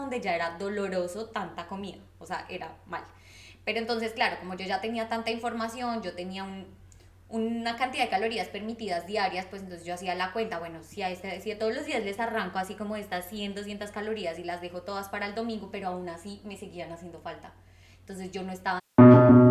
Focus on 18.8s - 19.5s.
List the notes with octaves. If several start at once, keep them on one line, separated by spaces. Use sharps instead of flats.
B2
B2
B2